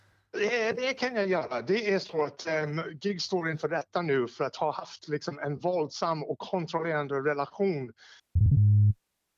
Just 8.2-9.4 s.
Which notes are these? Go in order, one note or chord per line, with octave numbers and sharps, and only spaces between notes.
F2
G#2
F2
C#3
G#2